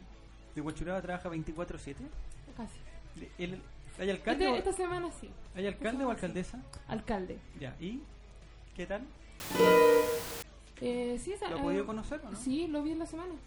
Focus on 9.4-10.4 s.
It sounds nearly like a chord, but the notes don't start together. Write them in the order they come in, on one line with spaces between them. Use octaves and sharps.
D4 B4 A#4 D#5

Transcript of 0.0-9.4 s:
de Huachuraba trabaja 24-7. Casi. ¿El- ¿Hay alcalde, Este- o, esta semana sí. ¿Hay alcalde o alcaldesa? Alcalde. Ya, ¿y qué tal?